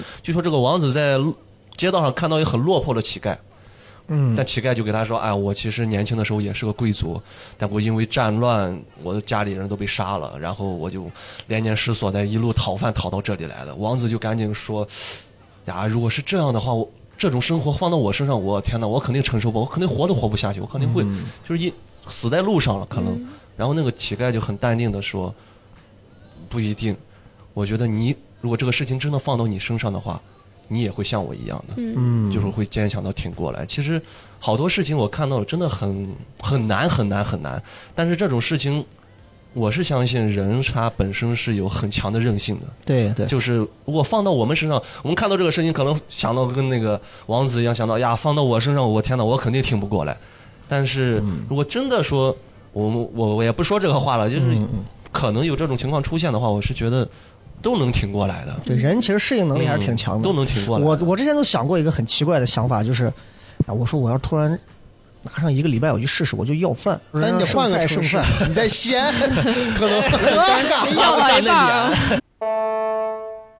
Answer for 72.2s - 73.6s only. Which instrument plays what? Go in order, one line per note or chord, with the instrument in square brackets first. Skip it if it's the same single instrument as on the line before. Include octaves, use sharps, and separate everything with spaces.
[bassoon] A3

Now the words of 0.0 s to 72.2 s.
据说这个王子在路街道上看到一个很落魄的乞丐，嗯但乞丐就给他说：“哎，我其实年轻的时候也是个贵族，但我因为战乱，我的家里人都被杀了，然后我就连年失所在一路讨饭讨到这里来的。”王子就赶紧说：“呀，如果是这样的话，我这种生活放到我身上，我天哪，我肯定承受不，我肯定活都活不下去，我肯定会、就是一死在路上了，可能。然后那个乞丐就很淡定的说：“不一定，我觉得你如果这个事情真的放到你身上的话，你也会像我一样的。”嗯，就是会坚强到挺过来。其实好多事情我看到了，真的很很难很难很难。但是这种事情，我是相信人他本身是有很强的韧性的。对对，就是如果放到我们身上，我们看到这个事情，可能想到跟那个王子一样，想到呀，放到我身上，我天哪，我肯定挺不过来。但是如果真的说，我们我我也不说这个话了，就是可能有这种情况出现的话，我是觉得都能挺过来的，对，人其实适应能力还是挺强的，嗯都能挺过来。我我之前都想过一个很奇怪的想法，就是，啊，我说我要突然拿上一个礼拜我去试试，我就要饭，那你得换个城市剩饭，，你在西安可能很尴尬。要到一半儿啊，